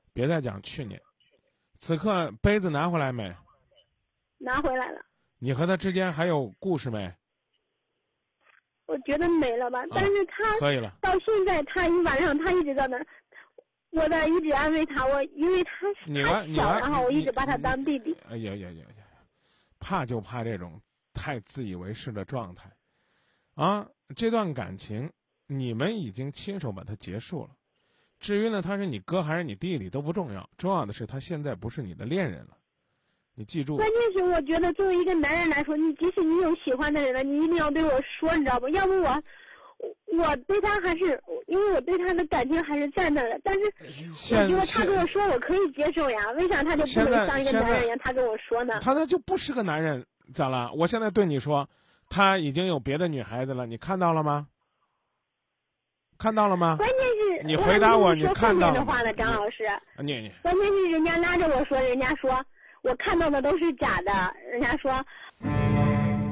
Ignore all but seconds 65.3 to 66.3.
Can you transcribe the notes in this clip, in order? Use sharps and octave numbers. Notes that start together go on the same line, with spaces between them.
A#1 G#2 D3